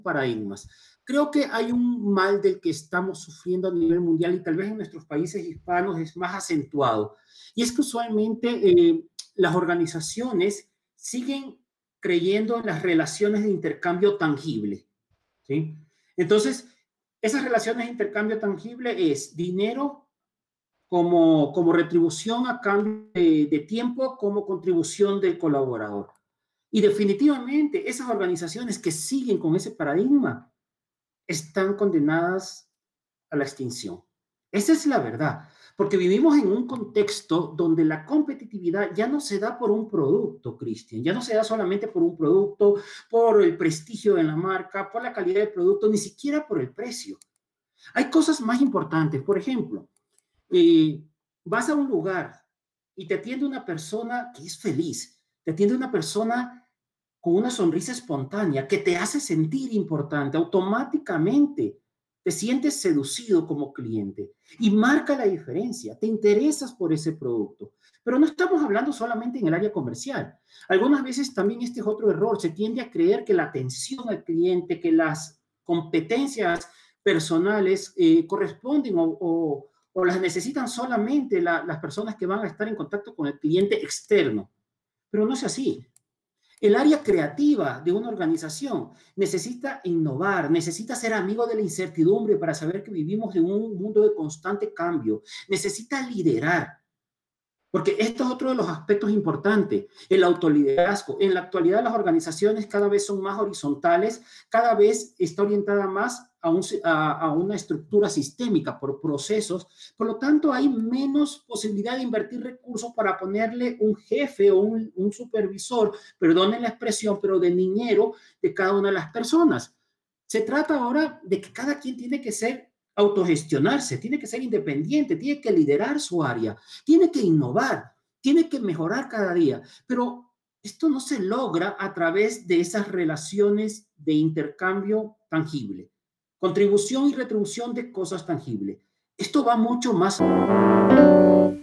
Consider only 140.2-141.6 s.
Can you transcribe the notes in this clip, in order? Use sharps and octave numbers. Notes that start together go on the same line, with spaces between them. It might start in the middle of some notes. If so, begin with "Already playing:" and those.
Already playing: G1 F#2 F#3 C4 E4
B1 A2 G3
C4
G1 G2 F#3 D4